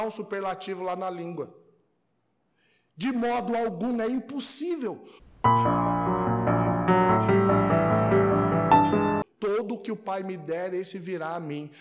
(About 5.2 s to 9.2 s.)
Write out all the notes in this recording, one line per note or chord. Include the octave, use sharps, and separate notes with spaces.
A#2 B5
A#1
A#1
F#3
A#2
A#1
A#1
F#3
A2
G3
A#1
E3
A2
G3
A#1
E3
G2 A5
G#3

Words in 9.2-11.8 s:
Todo o que o Pai me der, esse virá a mim.